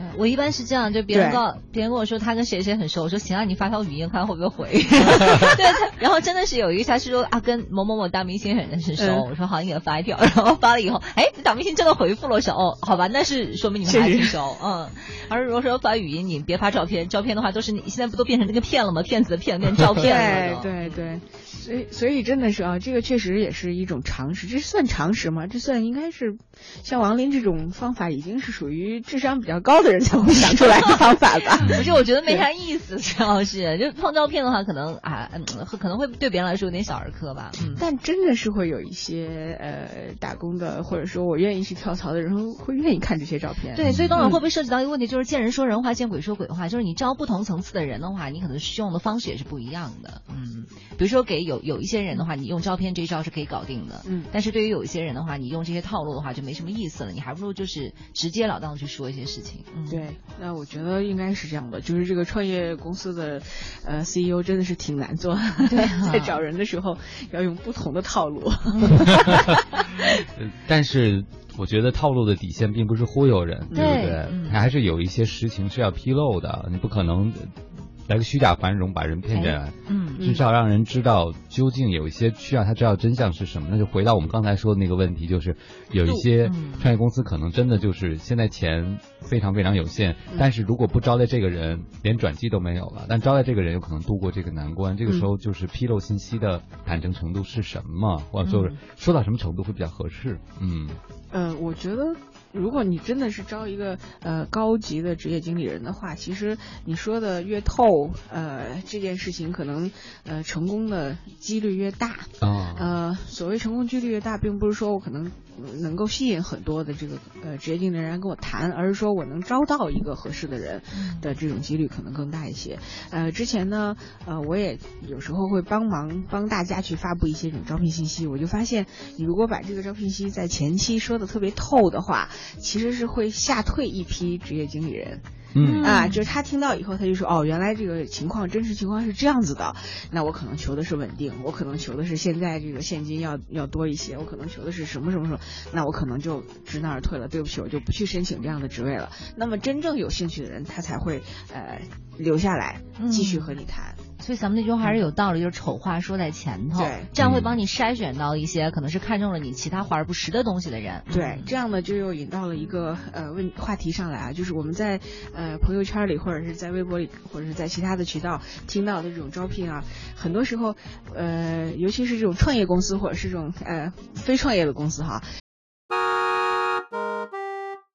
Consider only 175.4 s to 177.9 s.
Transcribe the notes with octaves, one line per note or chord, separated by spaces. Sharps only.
F#4 A#4 G#5 D#6 F6
G#3 A#4
G4